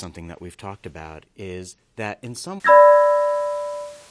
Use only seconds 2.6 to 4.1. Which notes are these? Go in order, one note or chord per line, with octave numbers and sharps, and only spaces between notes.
D5 B5 E6 G#6 A#6